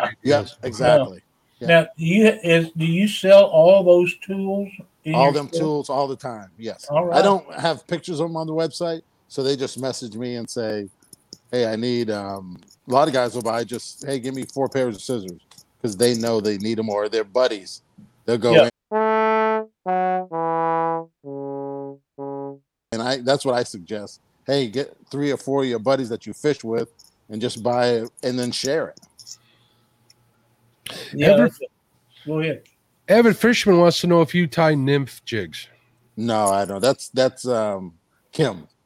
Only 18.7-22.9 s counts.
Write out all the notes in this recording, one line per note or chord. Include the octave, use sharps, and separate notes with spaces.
A3
F#3
E3
C#3
C#3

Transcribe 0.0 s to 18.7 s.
Friday. Yeah, deal. exactly. Yeah. Now, do you is do you sell all those tools? In all them store? tools all the time. Yes. All I don't have pictures of them on the website, so they just message me and say, "Hey, I need." Um, a lot of guys will buy just, "Hey, give me four pairs of scissors," because they know they need them or they're buddies. They'll go Yeah.